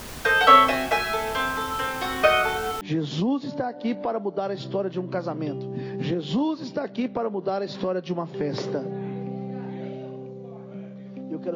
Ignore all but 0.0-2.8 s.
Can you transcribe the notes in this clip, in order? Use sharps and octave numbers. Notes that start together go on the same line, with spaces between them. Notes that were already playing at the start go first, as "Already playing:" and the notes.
A4 C5 D#5
F#5
C4 C#5 E5
F#4 E5 G#5
A3 E5 G#5
A4
C4
A4
C4
F#4
A3 D#5 F#5
A4